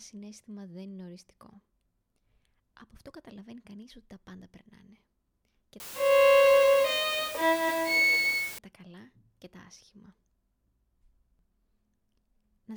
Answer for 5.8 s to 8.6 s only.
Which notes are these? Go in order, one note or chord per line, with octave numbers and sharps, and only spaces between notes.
C5 C#5
D#5
E4
C#7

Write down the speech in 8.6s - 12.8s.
τα καλά και τα άσχημα. Να